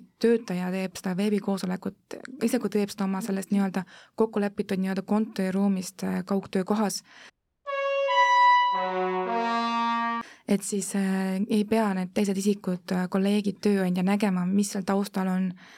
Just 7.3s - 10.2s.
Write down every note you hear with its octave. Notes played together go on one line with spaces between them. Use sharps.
C#5
B5
F#3
A#3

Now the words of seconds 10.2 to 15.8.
et siis äh, ei pea need teised isikud, äh, kolleegid, tööandja nägema, mis seal taustal on,